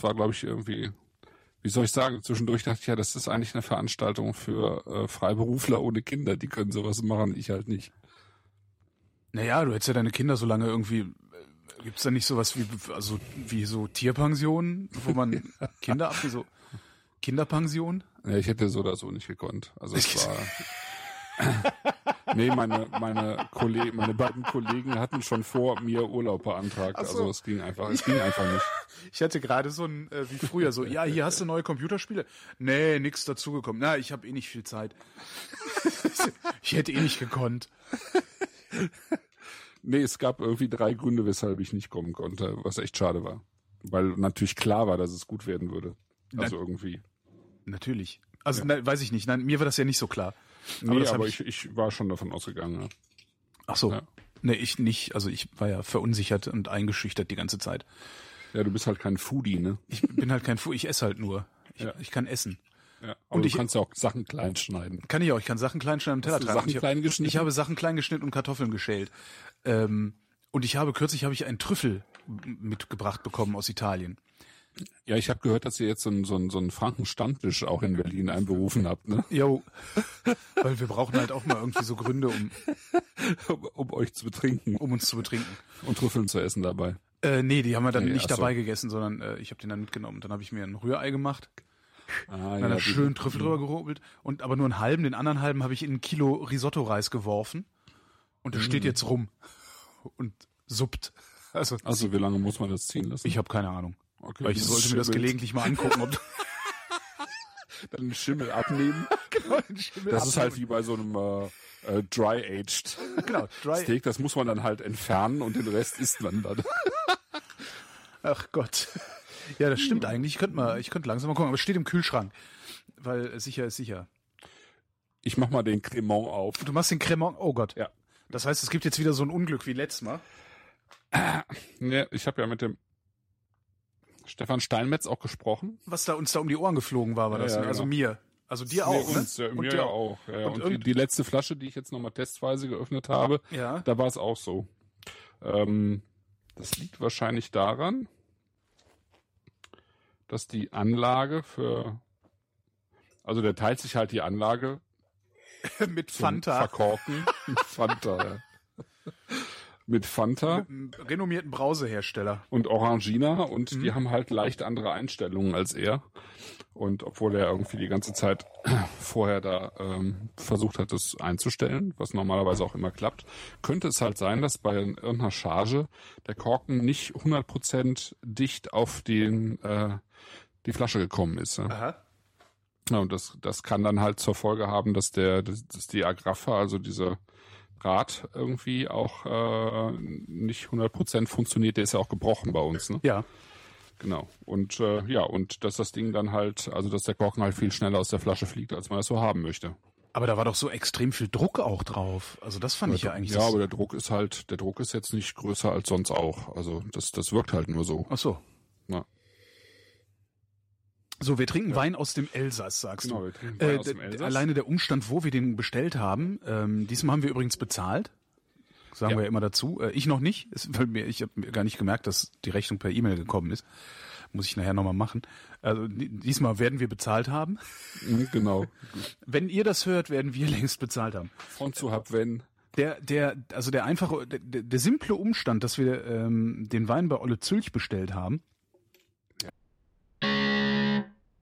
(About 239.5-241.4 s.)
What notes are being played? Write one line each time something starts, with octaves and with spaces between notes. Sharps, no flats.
G#3 C#5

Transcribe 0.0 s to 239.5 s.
war, glaube ich, irgendwie, wie soll ich sagen, zwischendurch dachte ich, ja, das ist eigentlich eine Veranstaltung für äh, Freiberufler ohne Kinder, die können sowas machen, ich halt nicht. Naja, du hättest ja deine Kinder so lange irgendwie, äh, gibt's da nicht sowas wie, also, wie so Tierpensionen, wo man Kinder ab, so Kinderpension? Ja, ich hätte so oder so nicht gekonnt. Also es war. nee, meine, meine Kollegen, meine beiden Kollegen hatten schon vor mir Urlaub beantragt. So. Also es ging einfach, es ging einfach nicht. Ich hatte gerade so ein, äh, wie früher, so, ja, hier hast du neue Computerspiele. Nee, nix dazugekommen. Na, ich habe eh nicht viel Zeit. ich hätte eh nicht gekonnt. Nee, es gab irgendwie drei Gründe, weshalb ich nicht kommen konnte, was echt schade war. Weil natürlich klar war, dass es gut werden würde. Also irgendwie. Natürlich. Also, nein, weiß ich nicht. Nein, mir war das ja nicht so klar. Nee, das hab aber ich, ich war schon davon ausgegangen. Ja. Ach so. Ja. Nee, ich nicht. Also ich war ja verunsichert und eingeschüchtert die ganze Zeit. ja, du bist halt kein Foodie, ne? Ich bin halt kein Fu, ich esse halt nur. Ich, Ja. ich kann essen. Ja. Und ich- du kannst ja auch Sachen klein schneiden. Kann ich auch. Ich kann Sachen klein schneiden am Teller tragen. Sachen ich, klein geschnitten? ich habe Sachen klein geschnitten und Kartoffeln geschält. Ähm, und ich habe kürzlich habe ich einen Trüffel mitgebracht bekommen aus Italien. Ja, ich habe gehört, dass ihr jetzt so einen so einen, so einen Franken-Stammtisch auch in Berlin einberufen habt, ne? Jo. Weil wir brauchen halt auch mal irgendwie so Gründe, um, um, um euch zu betrinken um uns zu betrinken. und Trüffeln zu essen dabei. Äh, nee, die haben wir dann Nee, nicht so. dabei gegessen, sondern äh, ich habe den dann mitgenommen. Dann habe ich mir ein Rührei gemacht, Ah, dann da die- schön Trüffel drüber gehobelt und aber nur einen halben, den anderen halben habe ich in ein Kilo Risotto-Reis geworfen und der Mhm. steht jetzt rum und suppt. Also Also wie lange muss man das ziehen lassen? ich habe keine Ahnung. Okay, ich sollte mir das gelegentlich mal angucken. Ob dann den Schimmel abnehmen. Das ist halt wie bei so einem äh, äh, dry-aged genau, dry. Steak. Das muss man dann halt entfernen und den Rest isst man dann. Ach Gott. Ja, das stimmt eigentlich. Ich könnte mal, ich könnte langsam mal gucken, aber es steht im Kühlschrank. Weil äh, sicher ist sicher. Ich mach mal den Cremant auf. Du machst den Cremant, oh Gott. Ja. Das heißt, es gibt jetzt wieder so ein Unglück wie letztes Mal. Ja, ich habe ja mit dem Stefan Steinmetz auch gesprochen. Was da uns da um die Ohren geflogen war, war das. ja, ne? Also genau. mir. Also dir Nee, auch, ne? uns, ja, Und mir dir auch. Ja, Und und die, die letzte Flasche, die ich jetzt nochmal testweise geöffnet habe, Ja. da war es auch so. Ähm, das liegt wahrscheinlich daran, dass die Anlage für, also der teilt sich halt die Anlage mit Fanta. Verkorken mit Fanta. ja. Mit Fanta Einem renommierten Brausehersteller. und Orangina und Mhm. die haben halt leicht andere Einstellungen als er. Und obwohl er irgendwie die ganze Zeit vorher da ähm, versucht hat, das einzustellen, was normalerweise auch immer klappt, könnte es halt sein, dass bei irgendeiner Charge der Korken nicht 100% dicht auf den äh, die Flasche gekommen ist. Ja. Aha. Ja, und das, das kann dann halt zur Folge haben, dass der, dass, dass die Agraffe, also diese Draht irgendwie auch äh, nicht 100% funktioniert. Der ist ja auch gebrochen bei uns, ne? Ja. Genau. Und äh, ja, und dass das Ding dann halt, also dass der Korken halt viel schneller aus der Flasche fliegt, als man das so haben möchte. Aber da war doch so extrem viel Druck auch drauf. Also das fand ich ja eigentlich. ja, aber der Druck ist halt, der Druck ist jetzt nicht größer als sonst auch. Also das, das wirkt halt nur so. Ach so. Ja. So, wir trinken Wein aus dem Elsass, sagst Genau, du. wir trinken Wein aus dem Elsass. Alleine der Umstand, wo wir den bestellt haben, ähm, diesmal haben wir übrigens bezahlt. Sagen Ja. wir ja immer dazu. Äh, ich noch nicht, ist, weil mir, ich habe mir gar nicht gemerkt, dass die Rechnung per E-Mail gekommen ist. Muss ich nachher nochmal machen. Also diesmal werden wir bezahlt haben. Mhm, genau. Wenn ihr das hört, werden wir längst bezahlt haben. Von zu hab wenn. Der, der, also der einfache, der, der simple Umstand, dass wir ähm, den Wein bei Olle Zülch bestellt haben, ja.